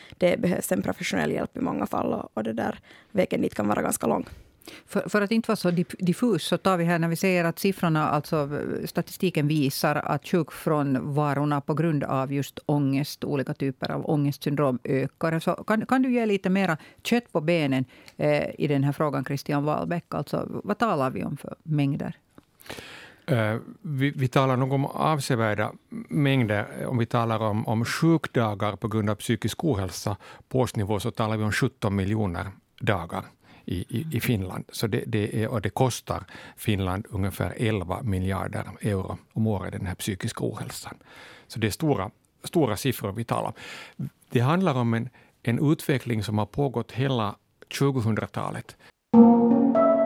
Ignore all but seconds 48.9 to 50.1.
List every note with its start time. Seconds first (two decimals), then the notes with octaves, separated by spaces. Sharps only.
49.14 A#3
49.51 C#4
49.75 E5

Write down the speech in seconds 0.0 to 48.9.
det behövs en professionell hjälp i många fall och, och det där vägen dit kan vara ganska lång. För, för, att inte vara så diffus så tar vi här när vi säger att siffrorna, alltså statistiken visar att sjukfrånvarorna på grund av just ångest, olika typer av ångestsyndrom ökar. Så kan, kan du ge lite mera kött på benen eh, i den här frågan, Christian Wahlbeck? Alltså, vad talar vi om för mängder? Eh, vi, vi, talar nog om avsevärda mängder. Om vi talar om, om sjukdagar på grund av psykisk ohälsa på årsnivå så talar vi om 17 miljoner dagar i, i, i Finland. Så det, det, är, och det kostar Finland ungefär 11 miljarder euro om året, den här psykiska ohälsan. Så det är stora, stora siffror vi talar om. Det handlar om en, en utveckling som har pågått hela 2000-talet.